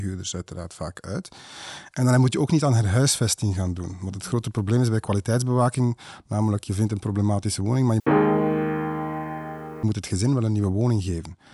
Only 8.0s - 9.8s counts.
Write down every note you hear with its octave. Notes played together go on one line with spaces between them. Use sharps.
D#2 D#3 G#3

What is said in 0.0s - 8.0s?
huurders uiteraard vaak uit. En dan moet je ook niet aan herhuisvesting gaan doen. Want het grote probleem is bij kwaliteitsbewaking, namelijk je vindt een problematische woning, maar je